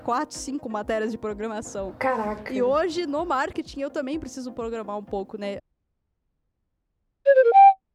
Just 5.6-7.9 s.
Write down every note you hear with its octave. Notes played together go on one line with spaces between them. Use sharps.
C#5
C5
A#4
G5